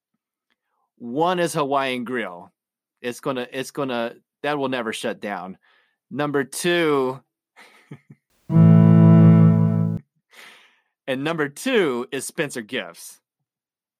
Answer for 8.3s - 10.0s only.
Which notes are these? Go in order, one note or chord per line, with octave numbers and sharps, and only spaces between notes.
A2 E3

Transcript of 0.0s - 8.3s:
one is Hawaiian Grill. It's gonna, it's gonna, that will never shut down. Number two,